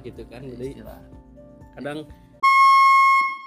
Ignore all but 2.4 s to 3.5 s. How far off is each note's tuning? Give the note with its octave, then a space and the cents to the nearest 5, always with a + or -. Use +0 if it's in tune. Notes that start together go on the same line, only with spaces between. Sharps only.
C#6 -40